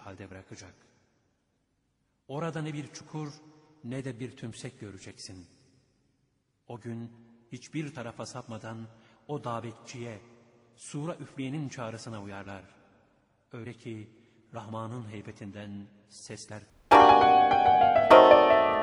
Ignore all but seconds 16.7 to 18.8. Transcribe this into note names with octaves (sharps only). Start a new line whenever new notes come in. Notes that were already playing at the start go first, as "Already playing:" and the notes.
G3 A#3 D4 F#4 G#5
G5
G#5
F#5
G5
F#5
F5
E5
D#3 F#3 A3 C4 D#5
D5
E5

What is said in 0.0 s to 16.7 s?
halde bırakacak. Orada ne bir çukur ne de bir tümsek göreceksin. O gün hiçbir tarafa sapmadan o davetçiye, sura üfleyenin çağrısına uyarlar. Öyle ki Rahman'ın heybetinden sesler